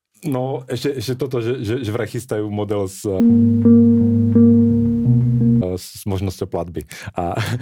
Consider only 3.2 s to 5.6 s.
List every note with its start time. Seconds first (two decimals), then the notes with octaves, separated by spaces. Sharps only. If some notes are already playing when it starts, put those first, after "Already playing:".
Already playing: A#3
3.30 G#2
3.65 A#3
4.00 G#2
4.35 A#3
4.70 C#2
5.05 B2
5.41 A#3